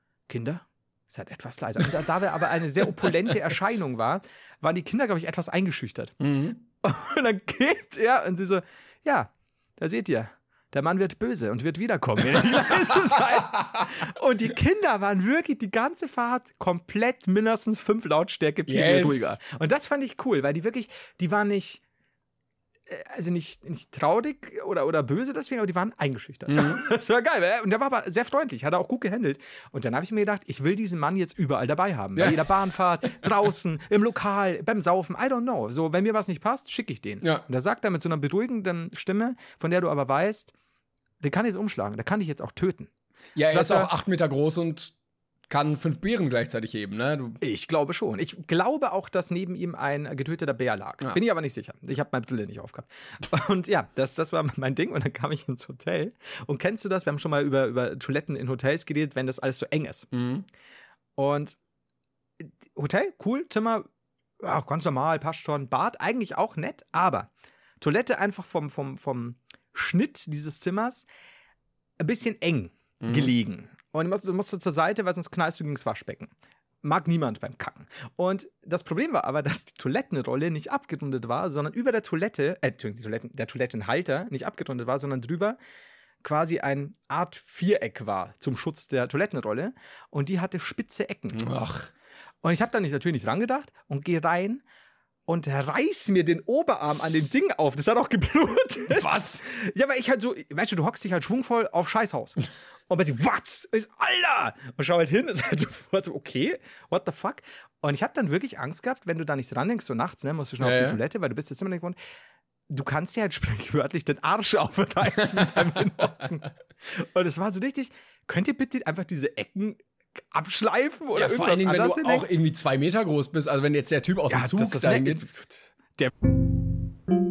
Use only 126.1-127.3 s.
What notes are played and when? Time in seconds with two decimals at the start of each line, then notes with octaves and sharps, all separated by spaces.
126.22 G1 F#2 A#2 E3 C4
127.08 F#3 G3 F4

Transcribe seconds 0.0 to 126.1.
Kinder, seid etwas leiser. Und da, da wir aber eine sehr opulente Erscheinung war, waren die Kinder, glaube ich, etwas eingeschüchtert. Und dann geht er und sie so, ja, da seht ihr, der Mann wird böse und wird wiederkommen, seid. Und die Kinder waren wirklich die ganze Fahrt komplett mindestens fünf Lautstärke Pegel Yes. ruhiger. Und das fand ich cool, weil die wirklich, die waren nicht, äh, also nicht, nicht traurig oder, oder böse deswegen, aber die waren eingeschüchtert. Das war geil. weil- Und der war aber sehr freundlich, hat er auch gut gehandelt. Und dann habe ich mir gedacht, ich will diesen Mann jetzt überall dabei haben. Bei Ja. jeder Bahnfahrt, draußen, im Lokal, beim Saufen, I don't know. So, wenn mir was nicht passt, schicke ich den. Ja. Und da sagt er mit so einer beruhigenden Stimme, von der du aber weißt, den kann ich jetzt umschlagen, der kann dich jetzt auch töten. Ja, er ist auch acht Meter groß und kann fünf Beeren gleichzeitig heben, ne? Du, Ich glaube schon. Ich glaube auch, dass neben ihm ein getöteter Bär lag. Ja. Bin ich aber nicht sicher. Ich habe meine Brille nicht aufgehabt. Und ja, das, das war mein Ding. Und dann kam ich ins Hotel. Und kennst du das? Wir haben schon mal über, über Toiletten in Hotels geredet, wenn das alles so eng ist. Und äh, Hotel, cool, Zimmer, ja, ganz normal, passt schon. Bad, eigentlich auch nett, aber Toilette einfach vom, vom, vom Schnitt dieses Zimmers ein bisschen eng gelegen. Und du musst, du musst zur Seite, weil sonst knallst du gegen das Waschbecken. Mag niemand beim Kacken. Und das Problem war aber, dass die Toilettenrolle nicht abgerundet war, sondern über der Toilette, äh, die Toiletten, der Toilettenhalter nicht abgerundet war, sondern drüber quasi ein Art Viereck war zum Schutz der Toilettenrolle. Und die hatte spitze Ecken. ach, Und ich habe da nicht, natürlich nicht dran gedacht und gehe rein und reiß mir den Oberarm an dem Ding auf. Das hat auch geblutet. Was? Ja, weil ich halt so, weißt du, du hockst dich halt schwungvoll auf Scheißhaus. Und sie, was? Ich so, Alter! Und schau halt hin, ist halt sofort so, okay, what the fuck? Und ich habe dann wirklich Angst gehabt, wenn du da nicht dran denkst, so nachts, ne, musst du schnell Ja, auf die ja. Toilette, weil du bist jetzt immer nicht gewohnt. Du kannst dir halt sprichwörtlich den Arsch aufreißen beim Hinhocken. Und es war so richtig, könnt ihr bitte einfach diese Ecken abschleifen oder ja, vor irgendwas allen Dingen, wenn du auch irgendwie zwei Meter groß bist, also wenn jetzt der Typ aus dem Zug dahin geht. Der